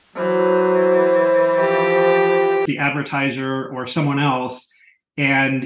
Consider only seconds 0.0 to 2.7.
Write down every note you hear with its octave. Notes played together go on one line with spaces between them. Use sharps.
E3 F#3 C5
F3 G4